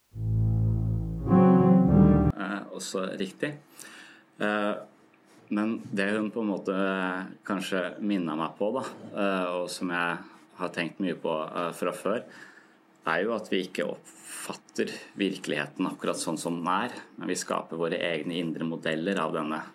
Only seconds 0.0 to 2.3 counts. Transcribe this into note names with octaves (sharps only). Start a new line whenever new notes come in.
A1
C#3 E3 F#3 C4
D2 A#2 D3 D#3 G3